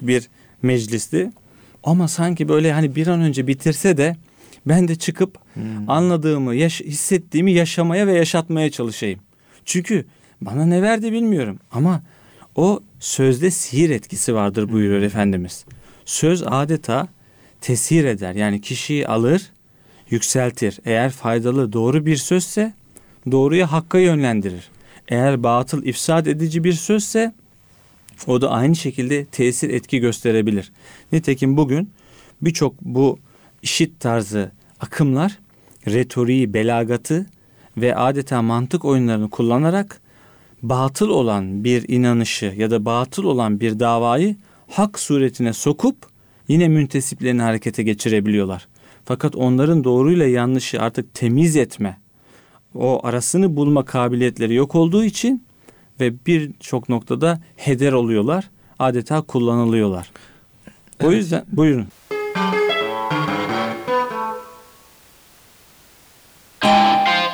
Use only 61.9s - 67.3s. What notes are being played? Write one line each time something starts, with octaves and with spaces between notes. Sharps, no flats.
G#4
F#3
G#4
E5
A2
D3
G2
A2
B3
A3
D3 E3 G#3 G5
C5 F5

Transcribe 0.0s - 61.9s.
bir meclisti. Ama sanki böyle hani bir an önce bitirse de ben de çıkıp Hmm. anladığımı, yaş- hissettiğimi yaşamaya ve yaşatmaya çalışayım. Çünkü bana ne verdi bilmiyorum ama o sözde sihir etkisi vardır buyuruyor Efendimiz. Söz adeta tesir eder. Yani kişiyi alır, yükseltir. Eğer faydalı, doğru bir sözse doğruya hakka yönlendirir. Eğer batıl, ifsad edici bir sözse o da aynı şekilde tesir etki gösterebilir. Nitekim bugün birçok bu işit tarzı akımlar retoriği, belagatı ve adeta mantık oyunlarını kullanarak batıl olan bir inanışı ya da batıl olan bir davayı hak suretine sokup yine müntesiplerini harekete geçirebiliyorlar. Fakat onların doğruyla yanlışı artık temiz etme, o arasını bulma kabiliyetleri yok olduğu için ve birçok noktada heder oluyorlar. Adeta kullanılıyorlar. O Evet. yüzden buyurun.